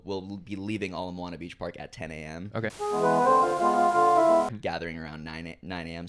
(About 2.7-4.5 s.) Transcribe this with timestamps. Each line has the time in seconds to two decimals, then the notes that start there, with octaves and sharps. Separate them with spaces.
2.80 G#4
2.92 E3 G#3 B3
3.03 B3 B4
3.20 B4
3.25 D3 C4 C5
3.42 F4 F5
3.60 G#3 B3 F4 F5
3.77 F4 F5
3.94 D3 F4 F5
4.16 E4 E5
4.28 G#3 B3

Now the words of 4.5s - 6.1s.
Gathering around 9 a- 9 a.m.